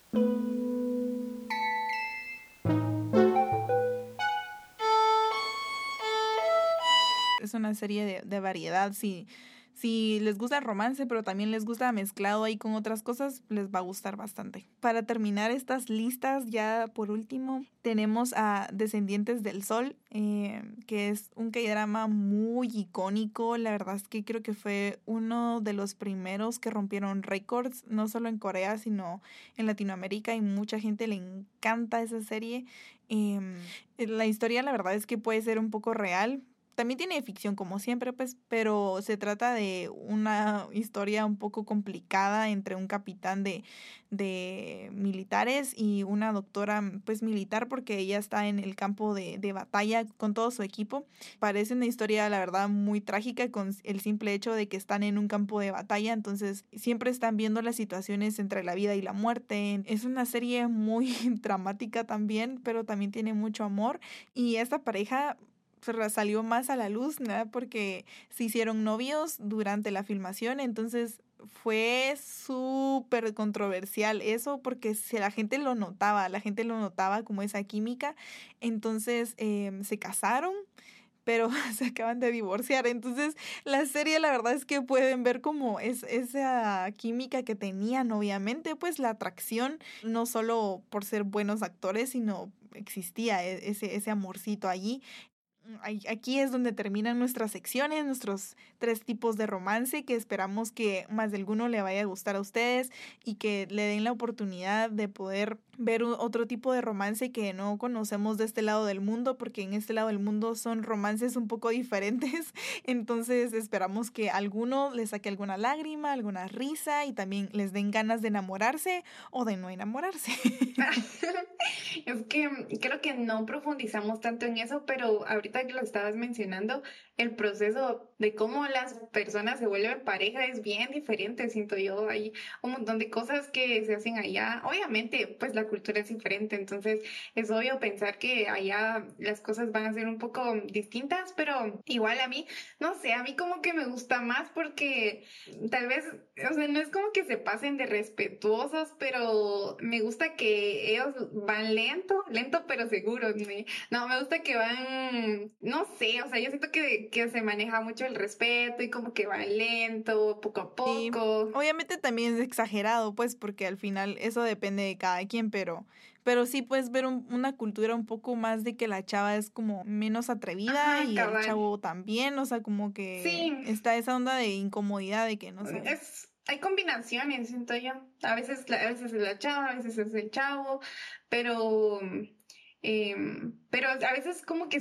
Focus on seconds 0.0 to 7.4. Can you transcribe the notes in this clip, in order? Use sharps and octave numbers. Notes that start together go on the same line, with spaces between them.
A3 B3 B4
A5 B6 C#7
C7 E7
A2 E3 D#4
A3 F#4 A4 C5
G5
A2
B4
F#5 G#5
A4
C#6
A4
E5
B5